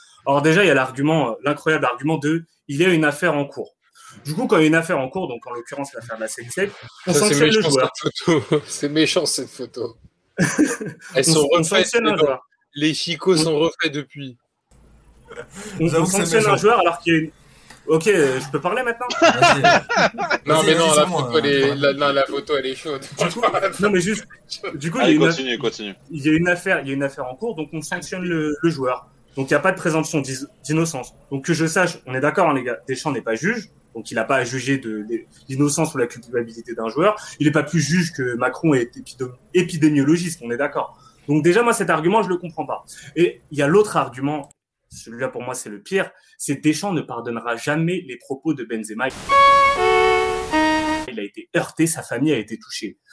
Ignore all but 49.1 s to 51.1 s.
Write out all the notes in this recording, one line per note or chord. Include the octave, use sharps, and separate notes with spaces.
C#5 C#6
F#4 A4
D#4 A#5